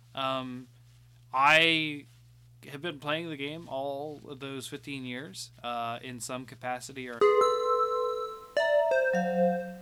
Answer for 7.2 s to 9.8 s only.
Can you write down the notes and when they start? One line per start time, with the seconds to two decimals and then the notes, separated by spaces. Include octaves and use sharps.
7.21 G#4 A4 B4 C6
7.41 E6
8.57 D5 E5 A#5
8.91 C5
9.13 F#3 F5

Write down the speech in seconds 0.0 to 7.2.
Um, I have been playing the game all of those 15 years uh, in some capacity or